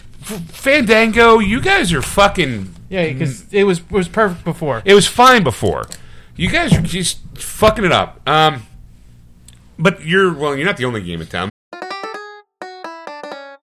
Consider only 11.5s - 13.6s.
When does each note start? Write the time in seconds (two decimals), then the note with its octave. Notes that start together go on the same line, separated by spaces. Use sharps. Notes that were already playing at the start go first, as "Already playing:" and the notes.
11.73 F4
11.82 F#4
11.91 G4
12.03 A4
12.14 G#4
12.62 F#4
12.84 E4
13.07 D4
13.23 D4
13.32 C#4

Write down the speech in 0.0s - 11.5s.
Fandango? You guys are fucking. yeah, because it was it was perfect before. It was fine before. You guys are just fucking it up. Um, but you're well. You're not the only game in town.